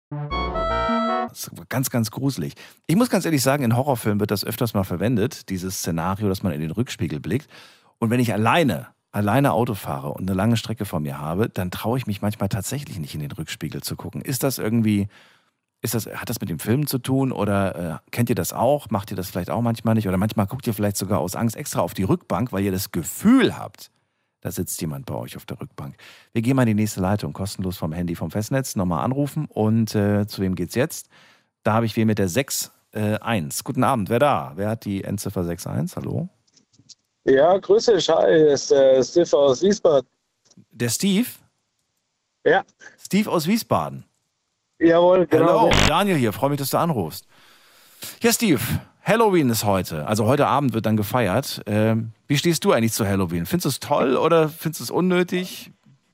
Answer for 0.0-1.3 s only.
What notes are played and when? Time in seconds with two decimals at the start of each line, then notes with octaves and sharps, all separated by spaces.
0.11 D3
0.31 B1 D3 F3 F#3 C#6
0.54 F1 E5
0.70 A#1 A#4 G5
0.89 A#3
1.08 B3 F#4